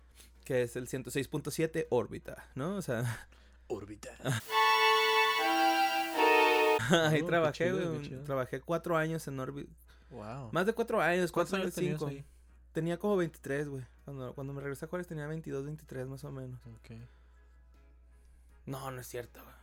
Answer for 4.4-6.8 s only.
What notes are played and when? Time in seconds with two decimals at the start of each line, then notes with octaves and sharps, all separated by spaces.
4.51 A4 A5 B5 C#6 F#6
5.42 E4 G5 F6
6.13 D#4 F#4 A4 A#4 D#5